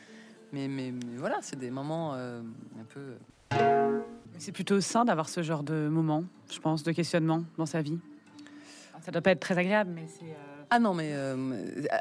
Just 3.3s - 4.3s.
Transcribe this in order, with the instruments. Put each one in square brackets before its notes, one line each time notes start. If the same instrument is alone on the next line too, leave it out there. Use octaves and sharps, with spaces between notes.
[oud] C#3
F4
A#3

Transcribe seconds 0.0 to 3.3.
Mais, mais, mais voilà, c'est des moments un peu.